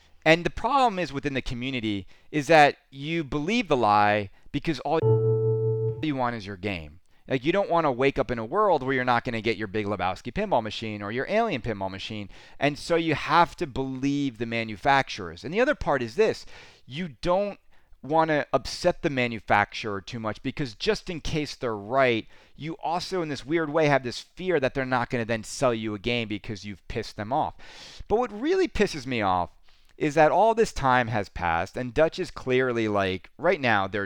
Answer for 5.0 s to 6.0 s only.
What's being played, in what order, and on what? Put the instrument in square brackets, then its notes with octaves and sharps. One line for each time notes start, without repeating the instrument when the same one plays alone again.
[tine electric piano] A#2 A4